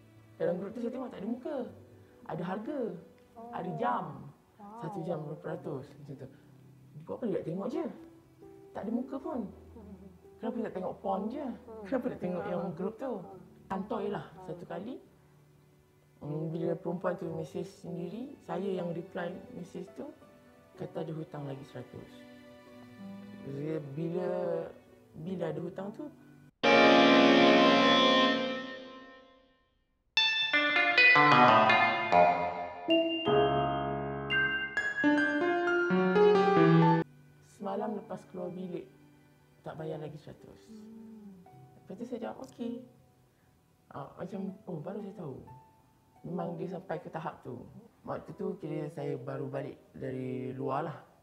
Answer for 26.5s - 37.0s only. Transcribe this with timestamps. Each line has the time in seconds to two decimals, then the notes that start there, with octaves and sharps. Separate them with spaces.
26.64 C#2 F3 A#3 C4 C#4 D5 D#5
30.17 A5
30.53 D4
30.76 F4
30.98 B4
31.16 D3
31.32 B2
31.48 A2
31.70 F4
32.12 F2
32.88 E4 E5 F7
33.25 C#2 G#4 G7
34.30 G6 C7 F7
34.77 G#6
35.04 D4
35.18 G6
35.41 F4
35.67 F6
35.90 F#3
36.15 G#4
36.35 G4
36.56 E3
36.82 A5